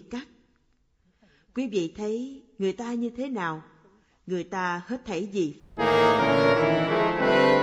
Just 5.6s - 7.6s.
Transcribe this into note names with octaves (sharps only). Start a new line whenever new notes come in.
A2 D#3 E3 A#3 D#4 G#4
A#2 D3 E3 C#4 A#4
D#3 E3 E4
F3 G#3 A3
D3 G3 A3 C4 B4